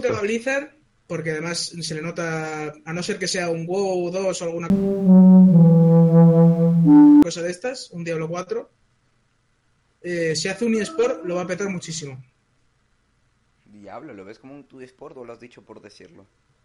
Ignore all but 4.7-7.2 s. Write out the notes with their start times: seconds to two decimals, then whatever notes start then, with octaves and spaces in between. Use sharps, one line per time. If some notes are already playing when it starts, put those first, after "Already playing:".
Already playing: G3
5.04 F#3
5.50 E3
6.85 D4